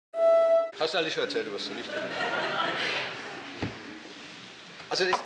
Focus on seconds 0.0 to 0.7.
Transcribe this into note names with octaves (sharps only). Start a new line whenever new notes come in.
E5